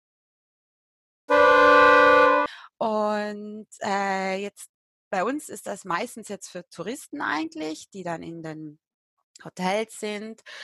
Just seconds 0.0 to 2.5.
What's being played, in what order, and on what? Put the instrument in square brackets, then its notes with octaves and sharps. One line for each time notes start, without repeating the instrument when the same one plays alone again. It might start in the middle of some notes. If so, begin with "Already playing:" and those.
[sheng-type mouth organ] D4 B4 C5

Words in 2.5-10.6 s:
Und äh, jetzt bei uns ist das meistens jetzt für Touristen eigentlich, die dann in den Hotels sind